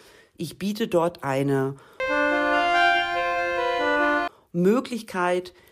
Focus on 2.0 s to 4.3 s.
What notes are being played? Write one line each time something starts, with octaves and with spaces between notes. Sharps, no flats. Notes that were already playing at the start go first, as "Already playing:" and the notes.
Already playing: C5
D4
F4
F5
G5
F4
C5
F4
B4
D4
F4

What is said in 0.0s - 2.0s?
ich biete dort eine